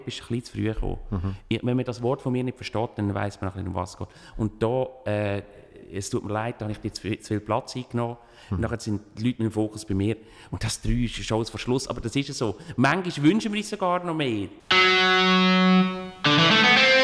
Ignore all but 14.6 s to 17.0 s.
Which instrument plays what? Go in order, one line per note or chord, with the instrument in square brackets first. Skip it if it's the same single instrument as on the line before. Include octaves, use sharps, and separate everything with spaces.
[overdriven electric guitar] F#3
D3
E3
A3
B3
C4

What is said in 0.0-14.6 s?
bist du ein bisschen zu früh gekommen. Ich, wenn man das Wort von mir nicht versteht, dann weiss man ein bisschen, um was es geht. Und da, äh, es tut mir leid, da habe ich dir zu viel, zu viel Platz eingenommen. Und nachher sind die Leute mit dem Fokus bei mir. Und das drei Shows vor Schluss. Aber das ist ja so. Manchmal wünschen wir uns sogar noch mehr.